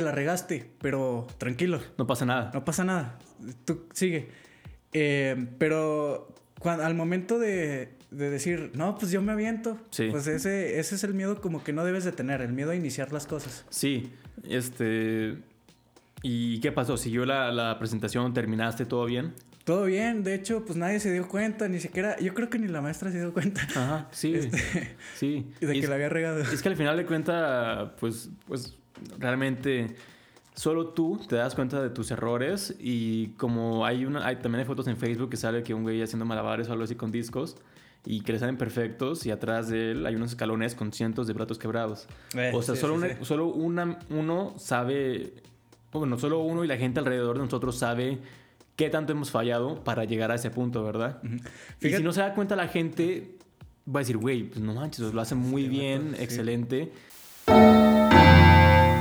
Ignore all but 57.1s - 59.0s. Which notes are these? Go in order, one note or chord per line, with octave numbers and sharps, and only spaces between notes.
D2 A3 A4 D#5 F#5
F2 A#2 D#3